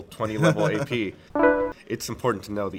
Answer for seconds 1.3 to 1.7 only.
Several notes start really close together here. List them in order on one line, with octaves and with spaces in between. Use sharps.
D4 E4 B4